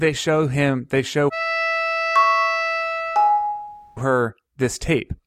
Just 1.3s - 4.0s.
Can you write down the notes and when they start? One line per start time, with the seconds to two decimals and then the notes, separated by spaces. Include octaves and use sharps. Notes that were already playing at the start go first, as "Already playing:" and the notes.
1.32 E5
2.16 C#6
3.16 G#5